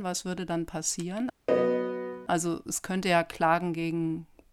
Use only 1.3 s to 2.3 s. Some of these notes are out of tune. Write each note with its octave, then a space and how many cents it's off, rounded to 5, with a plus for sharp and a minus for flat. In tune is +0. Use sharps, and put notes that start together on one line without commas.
F#3 +0 B3 +0 D#5 -10